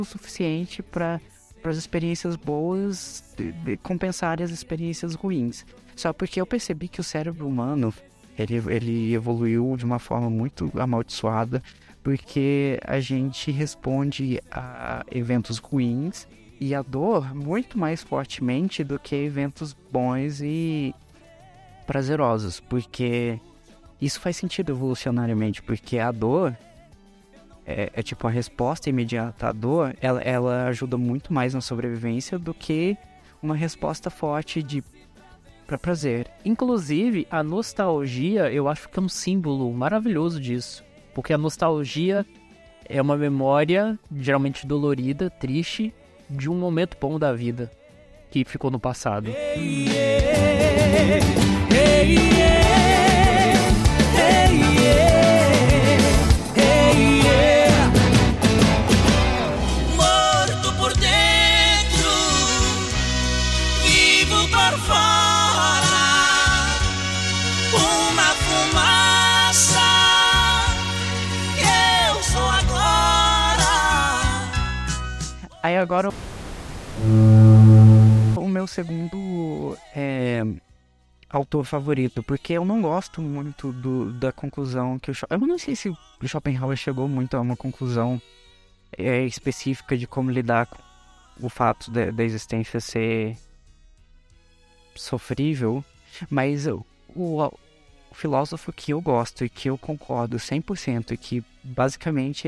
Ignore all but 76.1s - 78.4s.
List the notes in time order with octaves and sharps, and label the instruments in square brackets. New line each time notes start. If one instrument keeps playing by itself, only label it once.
[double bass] A2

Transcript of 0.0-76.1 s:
o suficiente para para as experiências boas de, de compensarem as experiências ruins. Só porque eu percebi que o cérebro humano ele, ele evoluiu de uma forma muito amaldiçoada, porque a gente responde a eventos ruins e a dor muito mais fortemente do que eventos bons e prazerosos, porque isso faz sentido evolucionariamente, porque a dor é, é, tipo a resposta imediata. À dor, ela, ela ajuda muito mais na sobrevivência do que uma resposta forte de para prazer. Inclusive, a nostalgia eu acho que é um símbolo maravilhoso disso. Porque a nostalgia é uma memória, geralmente dolorida, triste, de um momento bom da vida que ficou no passado. Hey, yeah, hey, yeah, hey, Agora